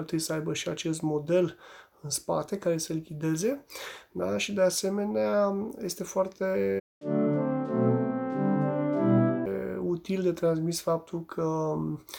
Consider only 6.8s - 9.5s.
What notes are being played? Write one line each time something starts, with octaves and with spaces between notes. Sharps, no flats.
D3 F#3 A3 D4
C4
B2 F#3 A3 C4
D3 G3
D4
B2 G3 E4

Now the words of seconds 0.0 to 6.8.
trebui să aibă și acest model în spate care să-l ghideze. Da? Și de asemenea este foarte